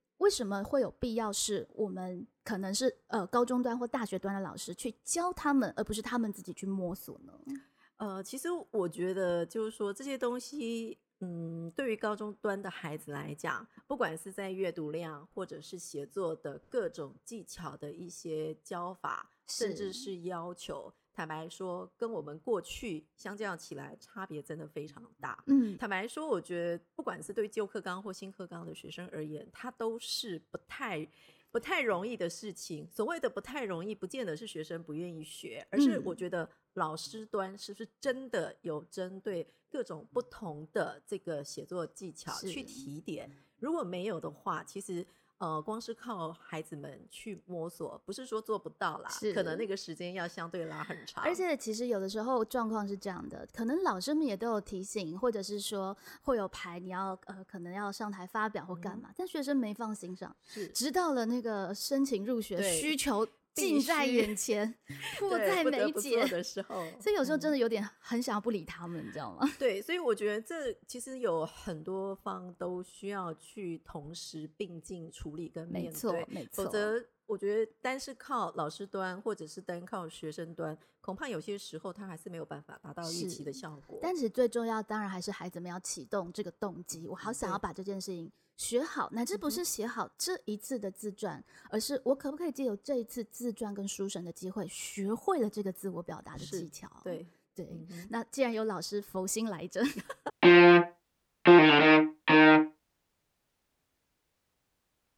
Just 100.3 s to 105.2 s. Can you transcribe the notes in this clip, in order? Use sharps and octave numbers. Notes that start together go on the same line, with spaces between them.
F3
F3
D#3
D3
D#3
D#3